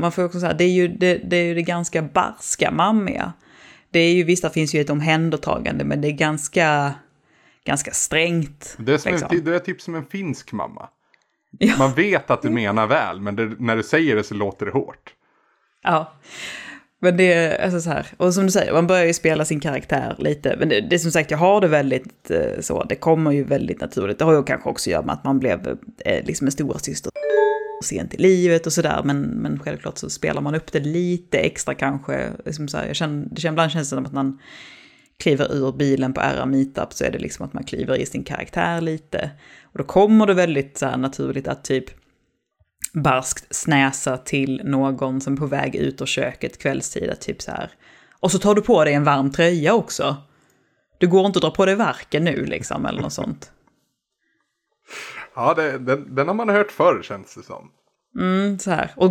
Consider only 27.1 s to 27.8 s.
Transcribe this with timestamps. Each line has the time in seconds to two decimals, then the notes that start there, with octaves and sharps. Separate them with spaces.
27.16 D5
27.23 A4
27.30 G#4
27.37 A5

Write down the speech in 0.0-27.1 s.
man får också säga, det är ju det, det, är ju det ganska barska mammiga det är ju, visst, det finns ju ett omhändertagande, men det är ganska, ganska strängt. Det är, som liksom. en, det är typ som en finsk mamma. Ja. Man vet att du menar väl, men det, när du säger det så låter det hårt. Ja, men det är alltså så här, och som du säger, man börjar ju spela sin karaktär lite. Men det, det är som sagt, jag har det väldigt eh, så, det kommer ju väldigt naturligt. Det har ju kanske också att göra med att man blev eh, liksom en storasyster